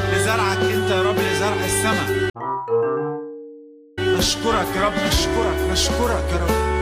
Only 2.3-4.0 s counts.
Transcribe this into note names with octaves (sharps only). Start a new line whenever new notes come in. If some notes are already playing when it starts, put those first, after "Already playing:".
A#2
C3 F4
A#2 A#4
C3 D4
D3 D4